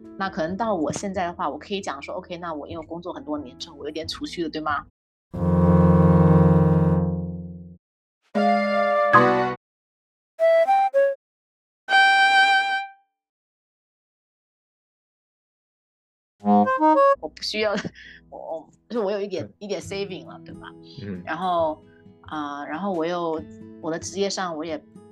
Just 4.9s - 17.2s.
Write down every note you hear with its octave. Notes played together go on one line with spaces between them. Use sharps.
F2 D#3
G#3 D5 F5
C2 B3 F#4 B4 F#5 C6 D#6 G#6
E5
G5
C#5
G5
G#2
C5
D#4
C#5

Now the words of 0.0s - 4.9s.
那可能到我现在的话，我可以讲说，OK，那我因为工作很多年之后，我有点储蓄了，对吗？